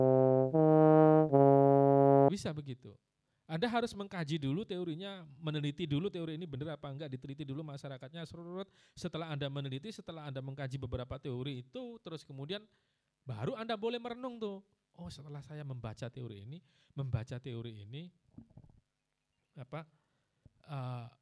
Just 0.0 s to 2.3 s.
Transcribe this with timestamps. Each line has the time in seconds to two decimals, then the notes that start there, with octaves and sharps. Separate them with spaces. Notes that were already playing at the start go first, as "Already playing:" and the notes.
Already playing: C3
0.54 D#3
1.32 C#3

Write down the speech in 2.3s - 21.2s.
bisa begitu. Anda harus mengkaji dulu teorinya, meneliti dulu teori ini benar apa enggak, diteliti dulu masyarakatnya. Setelah Anda meneliti, setelah Anda mengkaji beberapa teori itu, terus kemudian Baru Anda boleh merenung tuh. Oh setelah saya membaca teori ini, membaca teori ini, apa uh,